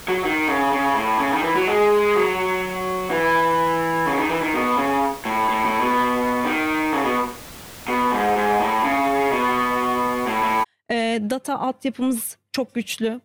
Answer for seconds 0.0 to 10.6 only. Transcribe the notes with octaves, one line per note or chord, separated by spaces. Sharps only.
F#3
D#3
C#3
C#3
A2
C#3
D#3
E3
F#3
G#3
F#3
E3
C#3
D#3
E3
D#3
B2
C#3
A2
A2
A2
B2
D#3
C#3
B2
B2
G#2
G#2
A2
C#3
B2
A2
A2